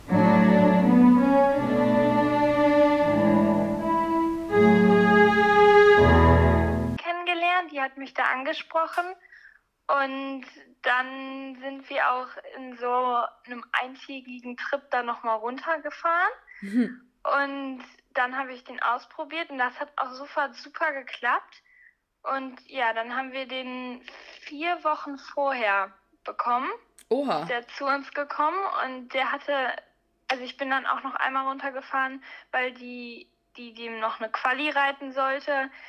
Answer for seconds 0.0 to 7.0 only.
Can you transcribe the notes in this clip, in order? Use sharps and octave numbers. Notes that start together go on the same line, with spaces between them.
A2 F#3 A3 D4
B3
C#4
B2 A3 D4
A2 E3 G#3
E4
A2 F#3 A3 G#4
G#4
E2 B2 A3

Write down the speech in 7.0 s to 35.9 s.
kennengelernt, die hat mich da angesprochen. Und dann sind wir auch in so einem eintägigen Trip da nochmal runtergefahren. Mhm. Und dann habe ich den ausprobiert und das hat auch sofort super geklappt. Und ja, dann haben wir den vier Wochen vorher bekommen. Oha. Ist der zu uns gekommen und der hatte, also ich bin dann auch noch einmal runtergefahren, weil die, die dem noch eine Quali reiten sollte,